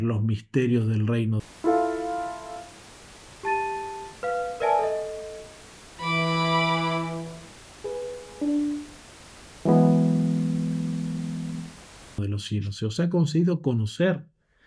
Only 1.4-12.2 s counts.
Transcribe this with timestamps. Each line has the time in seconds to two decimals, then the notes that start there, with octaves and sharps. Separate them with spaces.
1.64 E4 F4 A4 F5
3.43 G4 A5 A6 D#7
4.23 B4 F5
4.60 A#4 B4 D5 E5 G#5 A5
4.79 A4 D#5
6.01 E3 B5 D6
7.84 G#4 B4
8.41 D4
9.65 E3 F#3 G#3 B3